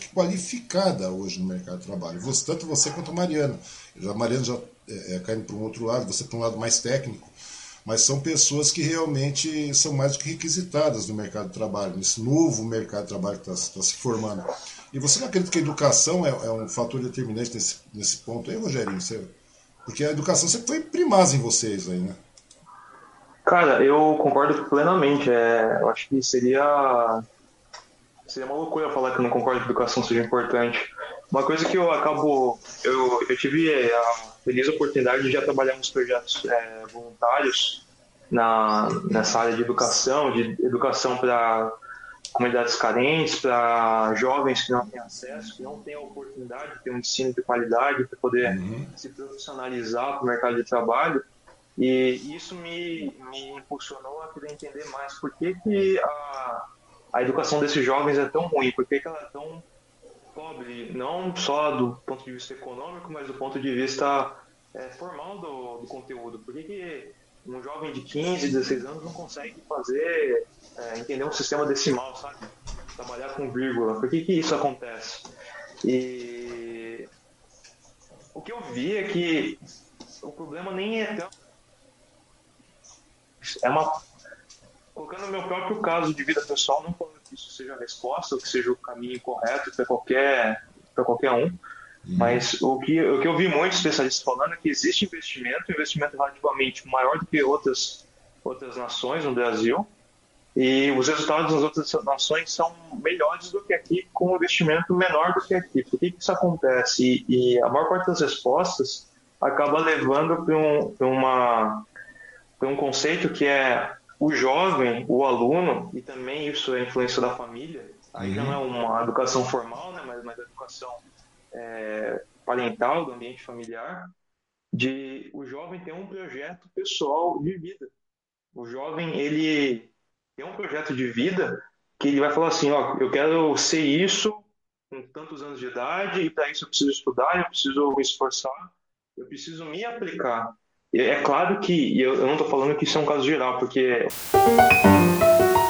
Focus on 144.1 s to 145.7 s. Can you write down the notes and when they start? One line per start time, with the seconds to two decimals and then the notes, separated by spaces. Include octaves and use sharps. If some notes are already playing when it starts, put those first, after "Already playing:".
144.34 G4
144.46 A#3
144.58 F#5
144.70 D#7
144.84 G2
144.97 F3
145.21 E5
145.39 F#4
145.55 A#5